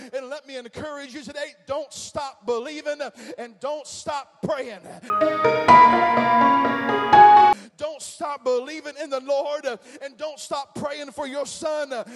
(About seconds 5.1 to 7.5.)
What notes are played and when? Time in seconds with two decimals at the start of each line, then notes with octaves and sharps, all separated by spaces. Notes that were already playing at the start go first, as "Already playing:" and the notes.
Already playing: G#3 D#6
5.21 D#4
5.44 A#4
5.68 A#3 B5
5.93 F4
6.17 A#3
6.41 C#4
6.65 A#3
6.89 G#4
7.13 F#4 G#5
7.37 F#4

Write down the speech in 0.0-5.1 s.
And let me encourage you today, don't stop believing and don't stop praying.